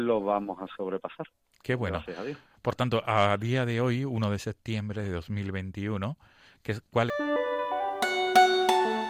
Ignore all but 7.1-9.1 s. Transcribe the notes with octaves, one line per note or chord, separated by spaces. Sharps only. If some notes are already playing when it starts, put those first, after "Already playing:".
Already playing: D5
D4
B4
B4
F#4
G4
F#4 F#5
F#5
F#4 A5
A3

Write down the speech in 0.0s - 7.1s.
los vamos a sobrepasar. Qué bueno. Por tanto, a día de hoy, 1 de septiembre de 2021, ¿cuál